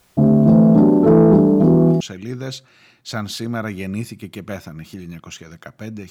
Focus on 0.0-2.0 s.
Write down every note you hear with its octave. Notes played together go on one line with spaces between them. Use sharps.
D3 A3 C4 G4
E3 A3 C4 E4
F#3 B3 D4 G4
E3 A3 E4 A4
G3 D4 A4
E3 B3 F#4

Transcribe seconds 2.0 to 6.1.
σελίδες. Σαν σήμερα γεννήθηκε και πέθανε